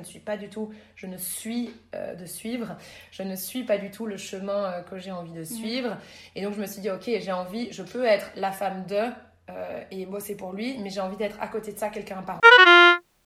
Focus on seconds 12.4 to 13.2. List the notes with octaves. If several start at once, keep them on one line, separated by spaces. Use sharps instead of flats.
A#4
B4
F#4
F4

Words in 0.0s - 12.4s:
ne suis pas du tout, je ne suis euh, de suivre, je ne suis pas du tout le chemin que j'ai envie de suivre. Et donc, je me suis dit, ok, j'ai envie, je peux être la femme de, et bosser pour lui, mais j'ai envie d'être à côté de ça quelqu'un à part